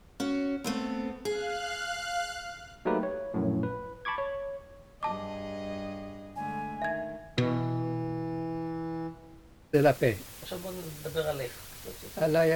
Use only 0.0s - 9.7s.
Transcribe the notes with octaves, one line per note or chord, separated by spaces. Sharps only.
C#4 F#4 C#5
A3 B3 C4
G#4 F5 F#6
F#3 A3 A#3 D#4 G4 B4
C#5
A#1 F#2 A2
B4
A5 B5 C#6 D6 G#6
C#5
G2 G#4 D#5 A5 D6
D3 G#3 A3 G#5
D#3 E5 G#6
B2 E3